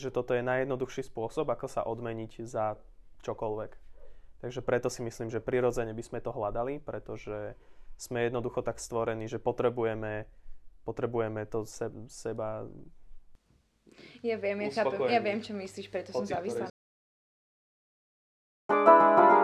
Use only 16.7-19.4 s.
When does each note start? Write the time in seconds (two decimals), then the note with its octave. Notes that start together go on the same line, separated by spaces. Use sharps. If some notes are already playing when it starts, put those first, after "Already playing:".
18.69 G#3 D4 G#4 D6
18.86 D4 E4 B4 E5
19.00 G#3
19.17 G3 F4 A5 B5
19.29 G#4 A#4 F5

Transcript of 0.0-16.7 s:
že toto je najjednoduchší spôsob, ako sa odmeniť za čokoľvek. Takže preto si myslím, že prirodzene by sme to hľadali, pretože sme jednoducho tak stvorení, že potrebujeme, potrebujeme to se, seba ja viem, ja, chápem, ja viem, čo myslíš, preto som závislá